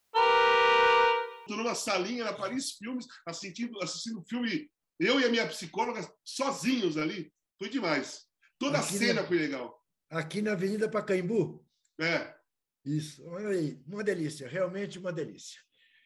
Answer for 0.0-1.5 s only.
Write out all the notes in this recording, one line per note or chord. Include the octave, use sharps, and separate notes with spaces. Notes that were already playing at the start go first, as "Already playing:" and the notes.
G4 A#4 B4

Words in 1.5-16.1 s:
Tô numa salinha na Paris Filmes, assistindo, assistindo o filme, eu e a minha psicóloga sozinhos ali. Foi demais. Toda Aqui a cena na... foi legal aqui na Avenida Pacaembu. É. Isso, olha aí, uma delícia, realmente uma delícia.